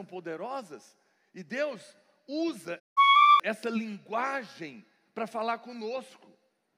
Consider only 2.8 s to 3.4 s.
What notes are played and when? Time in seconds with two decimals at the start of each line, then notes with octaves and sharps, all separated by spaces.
2.97 C#6
3.15 D6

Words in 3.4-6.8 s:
essa linguagem para falar conosco.